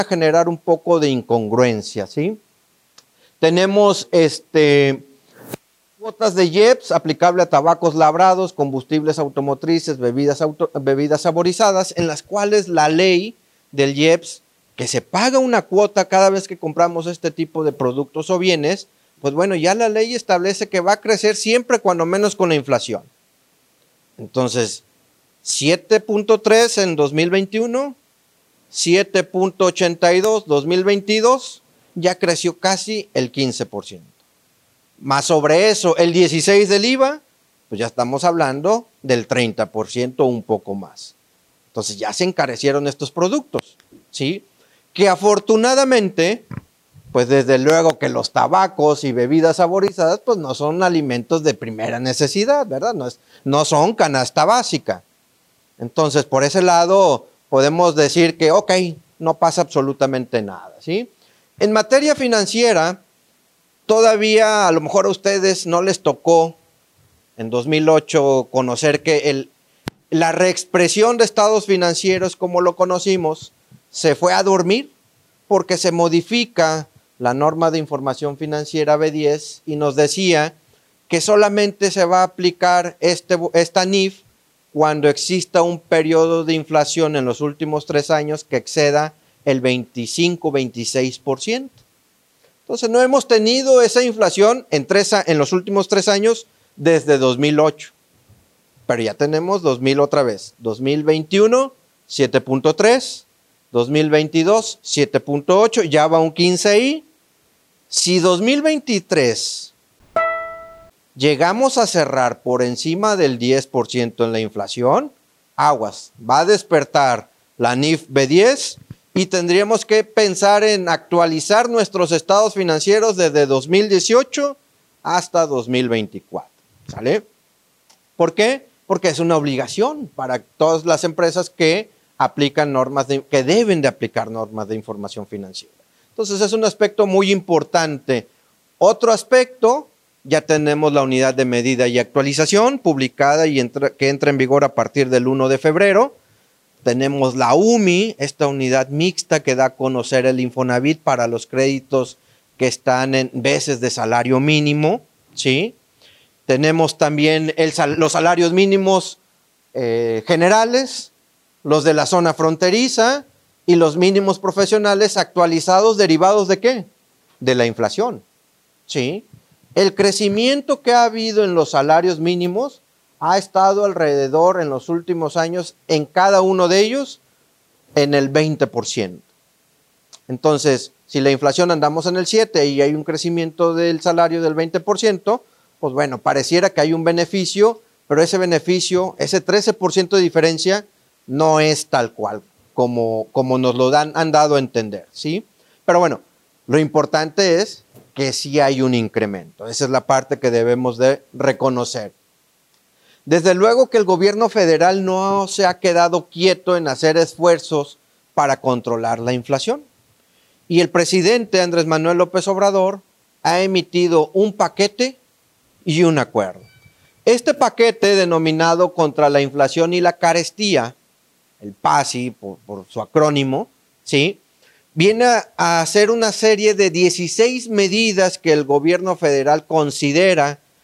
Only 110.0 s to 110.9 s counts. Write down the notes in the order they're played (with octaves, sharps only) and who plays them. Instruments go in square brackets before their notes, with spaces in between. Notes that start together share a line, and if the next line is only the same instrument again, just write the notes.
[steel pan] E5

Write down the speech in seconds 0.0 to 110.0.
a generar un poco de incongruencia, ¿sí? Tenemos este Cuotas de IEPS aplicable a tabacos labrados, combustibles automotrices, bebidas, bebidas saborizadas, en las cuales la ley del IEPS, que se paga una cuota cada vez que compramos este tipo de productos o bienes, pues bueno, ya la ley establece que va a crecer siempre cuando menos con la inflación. Entonces, 7.3 en 2021, 7.82 2022, ya creció casi el 15%. Más sobre eso, el 16 del IVA, pues ya estamos hablando del 30% o un poco más. Entonces ya se encarecieron estos productos, ¿sí? Que afortunadamente, pues desde luego que los tabacos y bebidas saborizadas, pues no son alimentos de primera necesidad, ¿verdad? No, es, no son canasta básica. Entonces, por ese lado, podemos decir que, ok, no pasa absolutamente nada, ¿sí? En materia financiera, Todavía a lo mejor a ustedes no les tocó en 2008 conocer que el, la reexpresión de estados financieros como lo conocimos se fue a dormir porque se modifica la norma de información financiera B10 y nos decía que solamente se va a aplicar este, esta NIF cuando exista un periodo de inflación en los últimos tres años que exceda el 25-26%. Entonces no hemos tenido esa inflación en, en los últimos tres años desde 2008. Pero ya tenemos 2000 otra vez. 2021, 7.3. 2022, 7.8. Ya va un 15 ahí. Si 2023